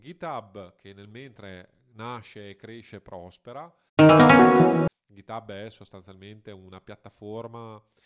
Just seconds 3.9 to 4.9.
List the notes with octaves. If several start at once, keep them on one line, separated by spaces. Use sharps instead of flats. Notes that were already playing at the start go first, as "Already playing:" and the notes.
D#3 D#4
E3
A#3 B3
C#4
F#4
E3